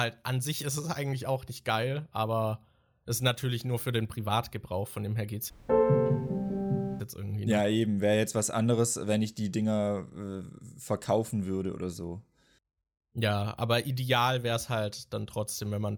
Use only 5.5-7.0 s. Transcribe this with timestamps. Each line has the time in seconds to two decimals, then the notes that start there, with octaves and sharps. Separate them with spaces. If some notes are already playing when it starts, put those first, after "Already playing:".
5.69 A#3 A4 C5
5.89 C3
6.10 C3
6.30 G3
6.50 G3
6.70 C3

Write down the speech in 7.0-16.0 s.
jetzt irgendwie nicht. Ja, eben, wäre jetzt was anderes, wenn ich die Dinger äh, verkaufen würde oder so. Ja, aber ideal wäre es halt dann trotzdem, wenn man